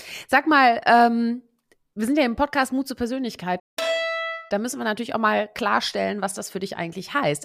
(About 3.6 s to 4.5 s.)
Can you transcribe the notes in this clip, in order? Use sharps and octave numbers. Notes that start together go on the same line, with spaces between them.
E5